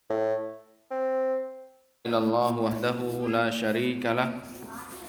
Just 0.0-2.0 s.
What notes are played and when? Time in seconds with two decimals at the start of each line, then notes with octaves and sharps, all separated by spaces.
0.10 A2
0.91 C4